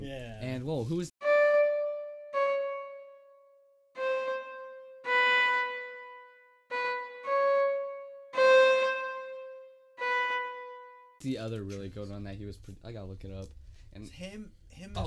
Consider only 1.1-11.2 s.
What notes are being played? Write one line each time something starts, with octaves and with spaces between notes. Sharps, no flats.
D5
C#5
C5
B4
B4
C#5
C5
B4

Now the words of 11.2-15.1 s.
the other really good one that he was? Pro- I gotta look it up. And Him him oh,